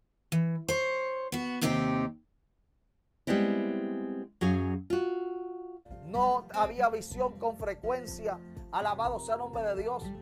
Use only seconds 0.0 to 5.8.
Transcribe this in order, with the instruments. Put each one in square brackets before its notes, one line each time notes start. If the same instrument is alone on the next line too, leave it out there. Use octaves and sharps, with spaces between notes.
[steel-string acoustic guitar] E3
C5 C#5
B3 F#4
D#2 C3 C4 D#4 E4 G4
[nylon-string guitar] G3 G#3 B3 C4 E4
F#2 F#3 G#4 F5
F4 F#4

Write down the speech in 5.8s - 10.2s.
no había visión con frecuencia. Alabado sea el nombre de Dios.